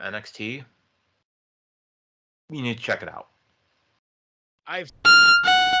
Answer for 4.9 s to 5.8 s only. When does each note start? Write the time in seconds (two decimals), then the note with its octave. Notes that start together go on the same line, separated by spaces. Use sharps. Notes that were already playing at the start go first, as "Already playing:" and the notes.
5.05 F6
5.44 F#5